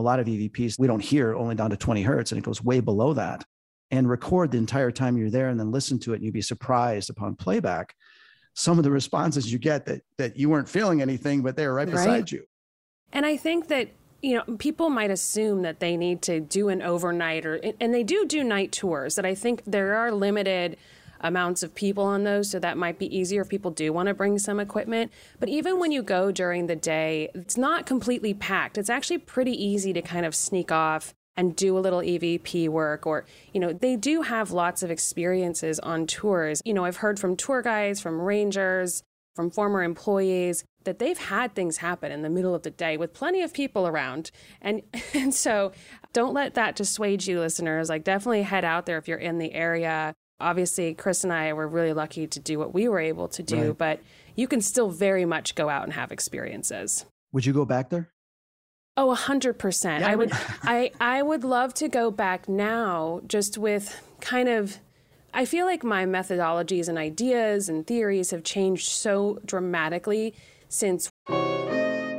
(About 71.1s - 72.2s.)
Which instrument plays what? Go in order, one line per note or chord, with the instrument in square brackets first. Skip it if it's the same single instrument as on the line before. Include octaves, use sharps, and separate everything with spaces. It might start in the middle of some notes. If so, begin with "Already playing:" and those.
[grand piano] C3 E3 C4 D#4 F#4 [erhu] C#5
[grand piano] A3 C4 D#4 A4 [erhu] D#5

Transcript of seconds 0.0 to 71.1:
a lot of EVPs we don't hear only down to 20 hertz and it goes way below that and record the entire time you're there and then listen to it and you'd be surprised upon playback some of the responses you get that that you weren't feeling anything but they were right, right. beside you. And i think that you know people might assume that they need to do an overnight or and they do do night tours that i think there are limited amounts of people on those so that might be easier if people do want to bring some equipment. But even when you go during the day it's not completely packed. It's actually pretty easy to kind of sneak off and do a little EVP work or you know they do have lots of experiences on tours. You know, I've heard from tour guides, from rangers, from former employees that they've had things happen in the middle of the day with plenty of people around. And and so don't let that dissuade you listeners. Like definitely head out there if you're in the area. Obviously, Chris and I were really lucky to do what we were able to do, right. but you can still very much go out and have experiences. Would you go back there? Oh, a hundred percent. I would I, I would love to go back now just with kind of I feel like my methodologies and ideas and theories have changed so dramatically since